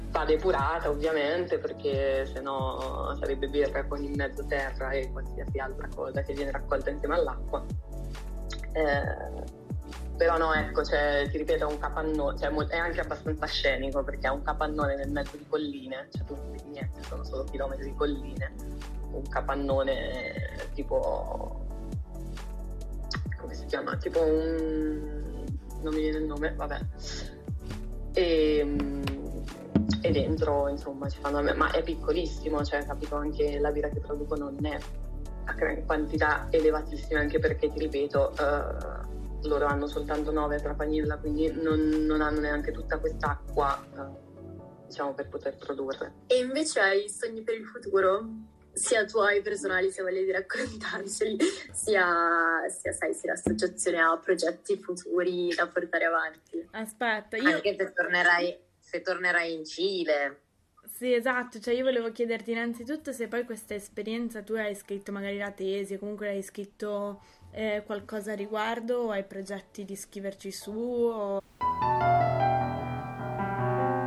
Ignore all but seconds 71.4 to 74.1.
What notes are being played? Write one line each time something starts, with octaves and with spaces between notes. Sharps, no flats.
E2 B5
B2 A5
E1 F5
B2 E5
E1 G5
E2
E1
E1
B1
G3
B2
C4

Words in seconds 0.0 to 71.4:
Va depurata ovviamente perché sennò sarebbe birra con in mezzo terra e qualsiasi altra cosa che viene raccolta insieme all'acqua. Eh, però no, ecco, cioè, ti ripeto, è un capannone, cioè, è anche abbastanza scenico perché è un capannone nel mezzo di colline, cioè tu niente, sono solo chilometri di colline, un capannone tipo, come si chiama? Tipo un, non mi viene il nome, vabbè. E, e dentro, insomma, ci fanno, ma è piccolissimo, cioè, capito, anche la birra che producono non è a quantità elevatissime, anche perché, ti ripeto, uh, loro hanno soltanto 9 a Trapanilla, quindi non, non, hanno neanche tutta quest'acqua eh, diciamo, per poter produrre. E invece hai sogni per il futuro? Sia tuoi personali, se volevi raccontarceli, sia, sia, sai, se l'associazione ha progetti futuri da portare avanti. Aspetta, io... Anche se tornerai, se tornerai in Cile. Sì, esatto, cioè io volevo chiederti innanzitutto se poi questa esperienza tu hai scritto magari la tesi o comunque hai scritto eh, qualcosa a riguardo o hai progetti di scriverci su